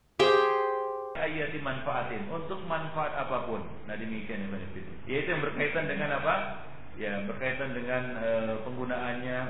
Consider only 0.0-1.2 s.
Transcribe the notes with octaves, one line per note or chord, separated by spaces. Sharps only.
G4 G#4 C5 G5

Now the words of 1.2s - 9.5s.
ayati manfaatin. Untuk manfaat apa pun. Nah demikian ya benefit yaitu yang berkaitan dengan apa? Ya berkaitan dengan e, penggunaannya